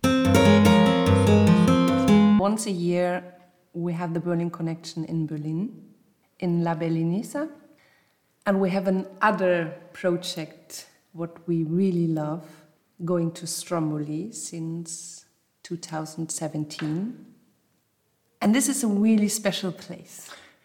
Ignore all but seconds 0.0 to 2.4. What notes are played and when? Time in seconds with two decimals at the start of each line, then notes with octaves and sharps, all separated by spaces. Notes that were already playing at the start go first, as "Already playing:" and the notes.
0.04 C4
0.25 G2
0.34 A#4 C#5
0.45 G#3
0.65 F3 A#4 C#5
0.86 C4
1.06 G2
1.27 G#3
1.47 F3
1.68 C4
1.88 G2
2.08 G#3